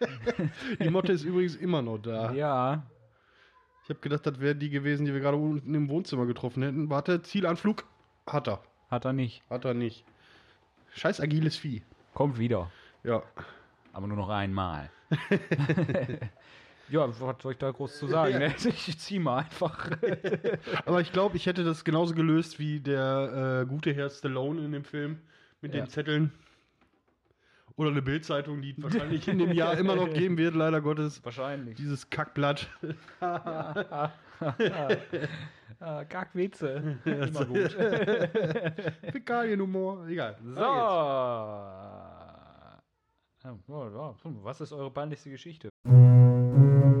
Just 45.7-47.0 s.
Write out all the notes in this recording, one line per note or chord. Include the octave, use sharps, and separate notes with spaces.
B2
C#3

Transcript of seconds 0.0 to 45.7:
Die Motte ist übrigens immer noch da. Ja. Ich habe gedacht, das wären die gewesen, die wir gerade unten im Wohnzimmer getroffen hätten. Warte, Zielanflug. Hat er. Hat er nicht. Hat er nicht. Scheiß agiles Vieh. Kommt wieder. Ja. Aber nur noch einmal. ja, was soll ich da groß zu sagen? ne? Ich zieh mal einfach. Aber ich glaube, ich hätte das genauso gelöst wie der äh, gute Herr Stallone in dem Film mit Ja. den Zetteln. Oder eine Bildzeitung, die wahrscheinlich in dem Jahr immer noch geben wird, leider Gottes. Wahrscheinlich. Dieses Kackblatt. Ah, Kackwitze. Immer gut. Fäkalienhumor. Egal. So. Was ist eure peinlichste Geschichte?